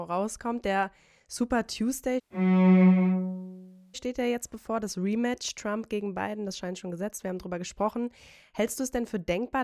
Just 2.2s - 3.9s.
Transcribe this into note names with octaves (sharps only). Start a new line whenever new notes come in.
F#3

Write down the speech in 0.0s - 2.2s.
rauskommt. Der Super Tuesday